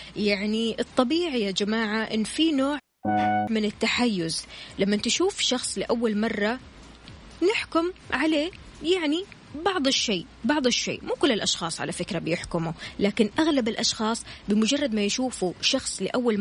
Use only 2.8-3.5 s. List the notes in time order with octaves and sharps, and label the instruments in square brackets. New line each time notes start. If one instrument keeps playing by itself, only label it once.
[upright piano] G#2 [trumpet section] F#5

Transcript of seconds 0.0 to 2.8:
يعني الطبيعي يا جماعة أن في نوع